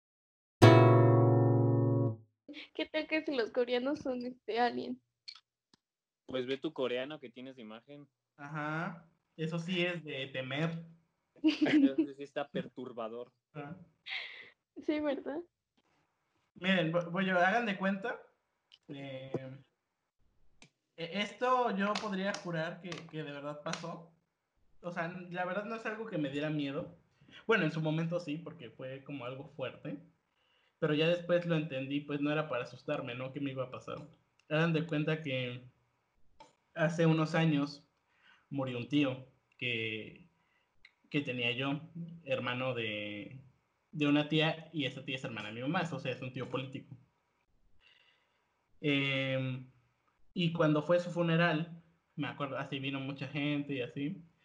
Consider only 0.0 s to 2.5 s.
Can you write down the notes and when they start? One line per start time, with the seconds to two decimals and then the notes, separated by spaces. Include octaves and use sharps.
0.62 A#2 C#3 B3 E4 F#4